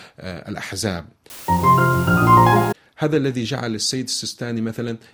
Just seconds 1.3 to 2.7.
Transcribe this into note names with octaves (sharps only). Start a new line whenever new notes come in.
F2 A#5
C3 C6
F3 F6
F2
A#1 F6
D#6
A#2
C6
F3 A#5
G#5
G#3 F5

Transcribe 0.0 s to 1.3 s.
آه، الأحزاب.